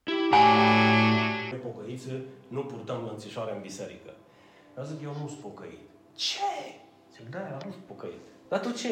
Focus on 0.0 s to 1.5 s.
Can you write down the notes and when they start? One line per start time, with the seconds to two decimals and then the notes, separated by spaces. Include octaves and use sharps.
0.08 E4 G4
0.33 A2 F#3 D4 G#5 B5